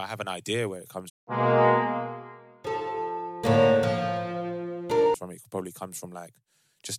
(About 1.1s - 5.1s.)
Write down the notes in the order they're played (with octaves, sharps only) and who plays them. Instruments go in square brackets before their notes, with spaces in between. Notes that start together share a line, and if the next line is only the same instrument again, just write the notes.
[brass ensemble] B2 G#3 A#3
[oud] F3 A4
A2 D3 A#3
F3
D4 A#4